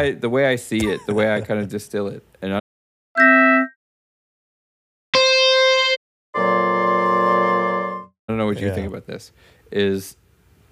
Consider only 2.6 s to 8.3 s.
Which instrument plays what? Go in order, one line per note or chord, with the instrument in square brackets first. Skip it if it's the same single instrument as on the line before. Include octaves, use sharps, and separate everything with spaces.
[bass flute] C4 [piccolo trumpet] E5 [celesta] G6 A#6
[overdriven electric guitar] C5
[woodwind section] F2 A#2 F#3 D5 C6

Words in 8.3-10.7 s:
don't know what you Yeah. think about this, is